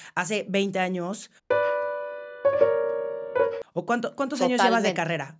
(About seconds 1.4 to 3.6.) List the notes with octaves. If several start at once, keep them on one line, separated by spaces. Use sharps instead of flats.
B4 D5
C#5
D5
A#4 C#5
B4
A#4 C#5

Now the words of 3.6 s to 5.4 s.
¿O cuánto, cuántos años llevas de carrera?